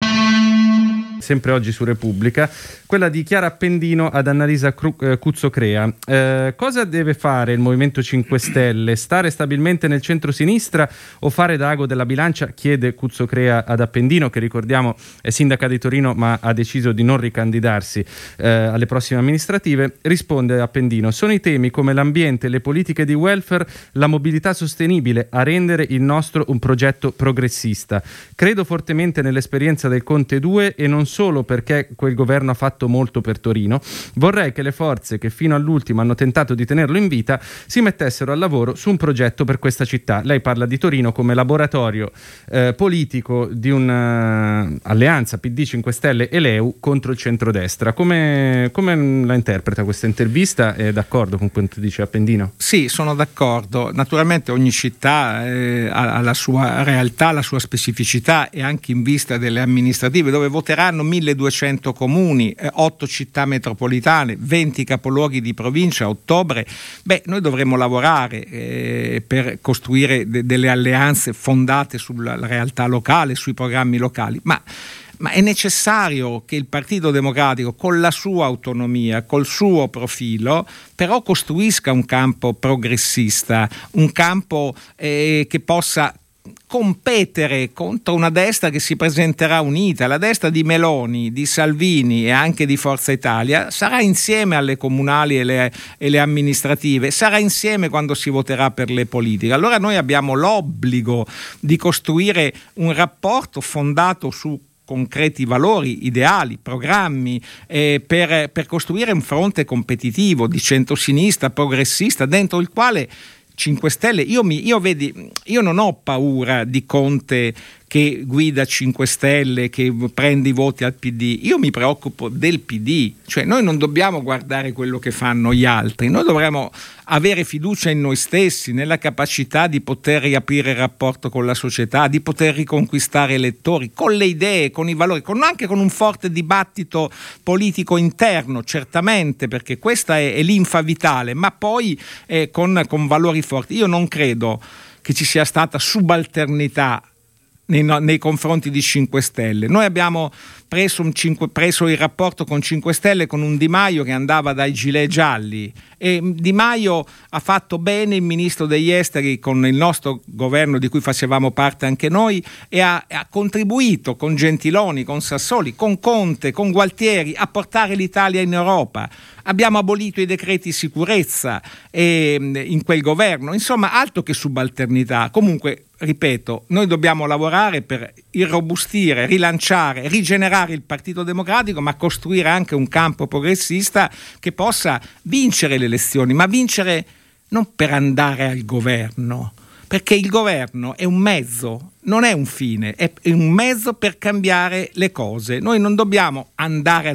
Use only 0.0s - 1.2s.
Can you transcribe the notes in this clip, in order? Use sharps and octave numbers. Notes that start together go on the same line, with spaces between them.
A3 E5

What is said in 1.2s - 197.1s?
sempre oggi su Repubblica quella di Chiara Appendino ad Annalisa Cru- eh, Cuzzocrea. Eh, cosa deve fare il Movimento 5 Stelle? Stare stabilmente nel centro-sinistra o fare d'ago della bilancia? Chiede Cuzzocrea ad Appendino, che ricordiamo è sindaca di Torino ma ha deciso di non ricandidarsi eh, alle prossime amministrative. Risponde Appendino, sono i temi come l'ambiente, le politiche di welfare, la mobilità sostenibile a rendere il nostro un progetto progressista. Credo fortemente nell'esperienza del Conte 2 e non solo perché quel governo ha fatto molto per Torino, vorrei che le forze che fino all'ultimo hanno tentato di tenerlo in vita si mettessero al lavoro su un progetto per questa città. Lei parla di Torino come laboratorio eh, politico di un'alleanza uh, PD 5 Stelle e Leu contro il centrodestra. Come, come la interpreta questa intervista? È d'accordo con quanto dice Appendino? Sì, sono d'accordo. Naturalmente ogni città eh, ha la sua realtà, la sua specificità e anche in vista delle amministrative dove voteranno 1200 comuni comuni, 8 città metropolitane, 20 capoluoghi di provincia a ottobre, beh, noi dovremmo lavorare eh, per costruire de- delle alleanze fondate sulla realtà locale, sui programmi locali, ma ma è necessario che il Partito Democratico, con la sua autonomia, col suo profilo, però costruisca un campo progressista, un campo eh, che possa competere contro una destra che si presenterà unita. La destra di Meloni, di Salvini e anche di Forza Italia sarà insieme alle comunali e le, e le amministrative, sarà insieme quando si voterà per le politiche. Allora noi abbiamo l'obbligo di costruire un rapporto fondato su concreti valori, ideali, programmi eh, per, per costruire un fronte competitivo di centrosinistra, progressista, dentro il quale 5 Stelle, io, mi, io, vedi, io non ho paura di Conte che guida 5 Stelle, che prende i voti al PD, io mi preoccupo del PD, cioè noi non dobbiamo guardare quello che fanno gli altri, noi dovremmo avere fiducia in noi stessi, nella capacità di poter riaprire il rapporto con la società, di poter riconquistare elettori, con le idee, con i valori, con, anche con un forte dibattito politico interno, certamente, perché questa è, è l'infa vitale, ma poi eh, con, con valori forti. Io non credo che ci sia stata subalternità nei, nei, confronti di 5 Stelle. Noi abbiamo preso, 5, preso, il rapporto con 5 Stelle con un Di Maio che andava dai gilet gialli e Di Maio ha fatto bene il ministro degli esteri con il nostro governo di cui facevamo parte anche noi e ha, ha contribuito con Gentiloni, con Sassoli, con Conte, con Gualtieri a portare l'Italia in Europa. Abbiamo abolito i decreti sicurezza eh, in quel governo, insomma altro che subalternità. Comunque ripeto, noi dobbiamo lavorare per irrobustire, rilanciare, rigenerare il Partito Democratico, ma costruire anche un campo progressista che possa vincere le elezioni, ma vincere non per andare al governo, perché il governo è un mezzo, non è un fine, è un mezzo per cambiare le cose. Noi non dobbiamo andare a